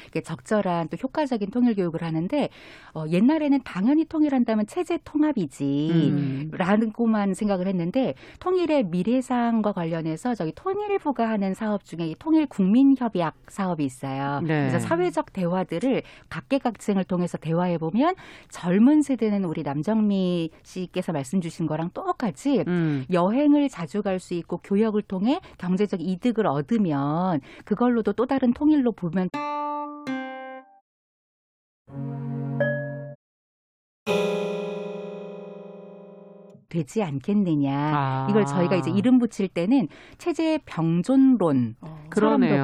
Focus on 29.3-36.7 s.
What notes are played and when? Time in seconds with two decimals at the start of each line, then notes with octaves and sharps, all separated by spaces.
29.34 D4
30.07 C4
31.91 C#3 A#3
32.60 D5
34.07 E3 F3 G3 G#3